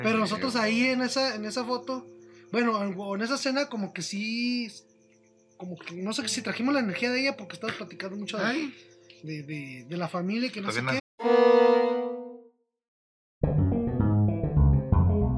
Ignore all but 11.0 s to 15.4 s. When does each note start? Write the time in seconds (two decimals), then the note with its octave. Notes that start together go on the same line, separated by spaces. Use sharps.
11.21 A#3 B3
13.43 D3
13.58 F#2
13.72 A#3
13.87 B2
13.99 G#2
14.28 E3
14.43 D3
14.56 C#2
14.73 C3
14.92 F2
15.09 G#3
15.21 B1